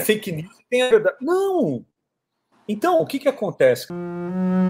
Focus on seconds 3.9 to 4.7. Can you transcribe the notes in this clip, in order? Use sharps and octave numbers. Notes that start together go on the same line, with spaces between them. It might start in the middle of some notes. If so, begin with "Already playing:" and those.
Already playing: F3
F#3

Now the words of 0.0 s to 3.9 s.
o fake news e tem a verdade. Não! Então, o que, que acontece,